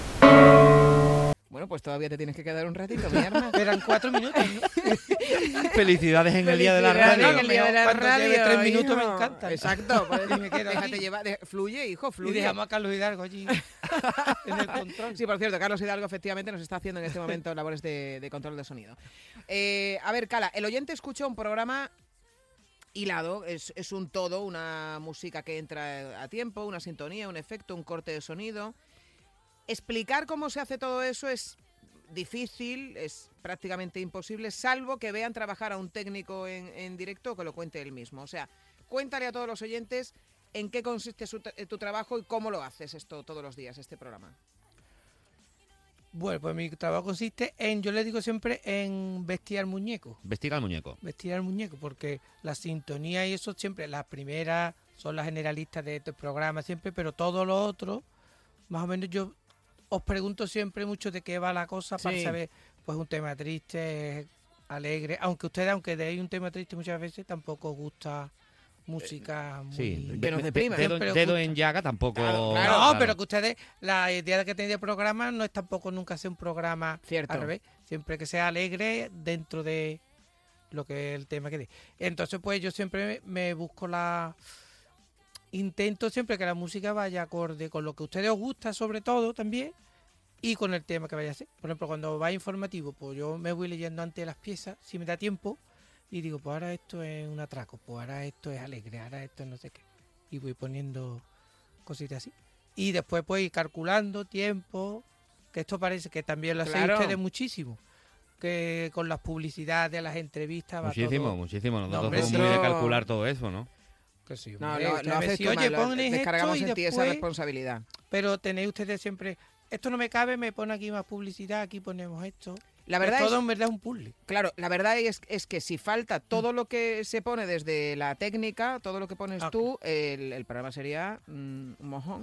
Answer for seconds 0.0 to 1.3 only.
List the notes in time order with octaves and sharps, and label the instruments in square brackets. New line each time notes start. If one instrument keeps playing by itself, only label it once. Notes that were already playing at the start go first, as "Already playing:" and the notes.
[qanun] D3 A3 C#6 [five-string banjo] C#4 [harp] E5 C6 D#6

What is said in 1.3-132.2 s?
Bueno, pues todavía te tienes que quedar un ratito, mi arma. Eran cuatro minutos, ¿no? Felicidades en el día de la radio. en el día de la Cuando lleve radio, tres minutos me encanta. Exacto, pues, Y me quedo déjate llevar, de- fluye, hijo, Y fluye. dejamos a Carlos Hidalgo allí en el control. Sí, por cierto, Carlos Hidalgo efectivamente nos está haciendo en este momento labores de, de control de sonido. Eh, a ver, Cala, el oyente escucha un programa hilado, es, es un todo, una música que entra a tiempo, una sintonía, un efecto, un corte de sonido. Explicar cómo se hace todo eso es difícil, es prácticamente imposible, salvo que vean trabajar a un técnico en, en directo o que lo cuente él mismo. O sea, cuéntale a todos los oyentes en qué consiste su tra- tu trabajo y cómo lo haces esto todos los días, este programa. Bueno, pues mi trabajo consiste en, yo le digo siempre, en vestir al muñeco. Vestir al muñeco. Vestir al muñeco, porque la sintonía y eso siempre, las primeras son las generalistas de este programa siempre, pero todo lo otro, más o menos yo os pregunto siempre mucho de qué va la cosa para saber, pues un tema triste, alegre, aunque ustedes, aunque deis un tema triste muchas veces, tampoco os gusta música muy... Sí. Que nos de- deprima. dedo, dedo en llaga tampoco. Claro, No, claro. pero que ustedes, la idea que tenéis de programa no es tampoco nunca hacer un programa Cierto. al revés, siempre que sea alegre dentro de lo que es el tema que dé. Entonces, pues yo siempre me busco la... Intento siempre que la música vaya acorde con lo que a ustedes os gusta, sobre todo también, y con el tema que vaya a ser. Por ejemplo, cuando va informativo, pues yo me voy leyendo antes las piezas, si me da tiempo, y digo, pues ahora esto es un atraco, pues ahora esto es alegre, ahora esto es no sé qué. Y voy poniendo cositas así. Y después pues ir calculando tiempo, que esto parece que también lo hacéis Claro. ustedes muchísimo. Que con las publicidades, las entrevistas, va Muchísimo, todo. muchísimo. Nosotros hombre, somos muy de calcular todo eso, ¿no? Que sí, No, lo, lo haces tú Oye, mal, lo- descargamos esto y en ti esa responsabilidad. Pero tenéis ustedes siempre, esto no me cabe, me pone aquí más publicidad, aquí ponemos esto. La verdad todo es, en verdad es un puzzle. claro, la verdad es, es que si falta todo lo que se pone desde la técnica, todo lo que pones tú, el, el programa sería mm, un mojón.